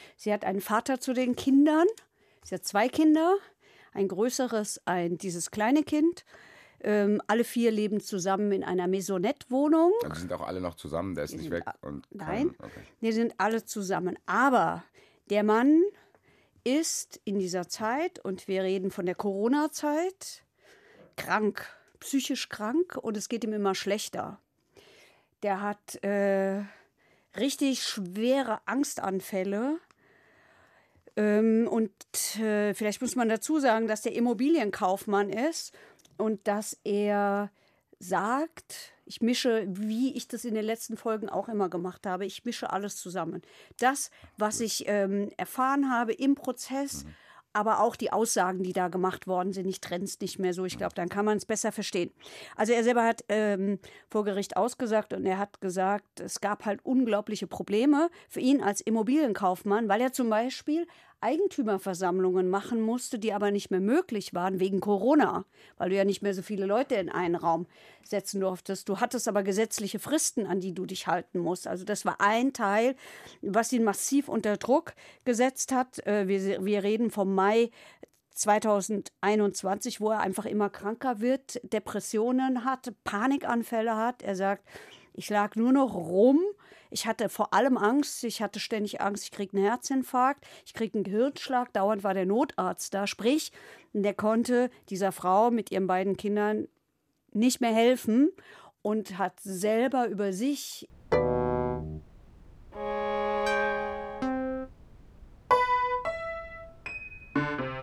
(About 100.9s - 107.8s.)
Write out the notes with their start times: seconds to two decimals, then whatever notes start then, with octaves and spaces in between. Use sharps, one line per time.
101.12 D#2 B2 B4 D5
102.75 G#3 C#5
103.46 G5
104.22 C4
105.51 B4
106.05 E5
106.86 D#7
107.36 D3
107.58 C3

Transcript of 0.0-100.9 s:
sie hat einen Vater zu den Kindern. Sie hat zwei Kinder, ein größeres, ein dieses kleine Kind. Ähm, alle vier leben zusammen in einer Maisonette-Wohnung. Also sind auch alle noch zusammen, der ist Die nicht weg. Und kann, Nein, Okay. die sind alle zusammen. Aber der Mann ist in dieser Zeit, und wir reden von der Corona-Zeit, krank, psychisch krank und es geht ihm immer schlechter. Der hat äh, richtig schwere Angstanfälle. Ähm, und äh, vielleicht muss man dazu sagen, dass der Immobilienkaufmann ist und dass er sagt, ich mische, wie ich das in den letzten Folgen auch immer gemacht habe, ich mische alles zusammen. Das, was ich ähm, erfahren habe im Prozess, aber auch die Aussagen, die da gemacht worden sind, ich trenne es nicht mehr so. Ich glaube, dann kann man es besser verstehen. Also er selber hat ähm, vor Gericht ausgesagt und er hat gesagt, es gab halt unglaubliche Probleme für ihn als Immobilienkaufmann, weil er zum Beispiel Eigentümerversammlungen machen musste, die aber nicht mehr möglich waren wegen Corona, weil du ja nicht mehr so viele Leute in einen Raum setzen durftest. Du hattest aber gesetzliche Fristen, an die du dich halten musst. Also das war ein Teil, was ihn massiv unter Druck gesetzt hat. Äh, Wir, wir reden vom Mai 2021, wo er einfach immer kranker wird, Depressionen hat, Panikanfälle hat. Er sagt, ich lag nur noch rum. Ich hatte vor allem Angst. Ich hatte ständig Angst, ich kriege einen Herzinfarkt, ich kriege einen Gehirnschlag. Dauernd war der Notarzt da. Sprich, der konnte dieser Frau mit ihren beiden Kindern nicht mehr helfen und hat selber über sich